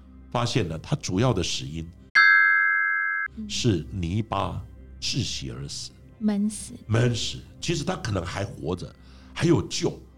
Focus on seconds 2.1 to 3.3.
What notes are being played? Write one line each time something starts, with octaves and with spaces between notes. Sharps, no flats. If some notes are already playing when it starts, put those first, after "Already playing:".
E6 G6 G#6 C7